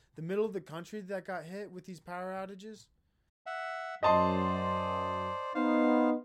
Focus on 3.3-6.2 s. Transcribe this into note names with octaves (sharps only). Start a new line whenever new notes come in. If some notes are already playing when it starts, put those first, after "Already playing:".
E5 F#5
F#2 C5 D5 D#5 A5 C6
B3 D#4 C5 F5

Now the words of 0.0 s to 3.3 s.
The middle of the country that got hit with these power outages?